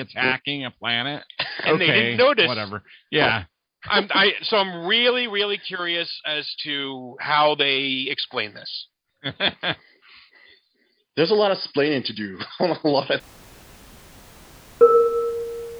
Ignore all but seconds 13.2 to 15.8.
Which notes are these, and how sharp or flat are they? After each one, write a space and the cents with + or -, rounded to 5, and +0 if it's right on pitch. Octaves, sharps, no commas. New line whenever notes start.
A#4 +0